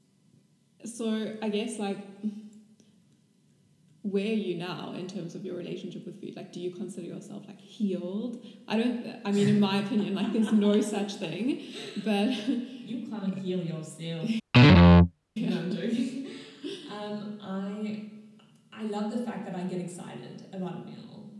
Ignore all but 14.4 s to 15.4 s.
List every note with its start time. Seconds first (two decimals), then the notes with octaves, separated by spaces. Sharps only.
14.56 B2
14.62 D3
14.69 F#2
14.76 F2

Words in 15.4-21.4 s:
No, I'm joking. Um, I I love the fact that I get excited about a meal.